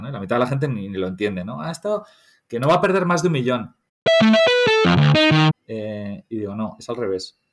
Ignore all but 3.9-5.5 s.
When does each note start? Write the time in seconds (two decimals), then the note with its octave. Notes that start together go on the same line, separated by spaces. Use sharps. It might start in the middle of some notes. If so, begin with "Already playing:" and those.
4.07 E5
4.21 A3
4.33 E5
4.47 B4
4.67 A4
4.85 F2
4.97 D2
5.15 D#4
5.31 D#3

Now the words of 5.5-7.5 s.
Eh, y digo, no, es al revés.